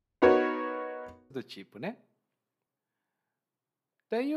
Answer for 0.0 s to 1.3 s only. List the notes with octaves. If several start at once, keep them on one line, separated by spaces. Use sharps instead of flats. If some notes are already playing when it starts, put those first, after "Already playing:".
B3 D#4 F#4 A#4 B4 C#5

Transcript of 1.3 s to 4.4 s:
do tipo, né? Daí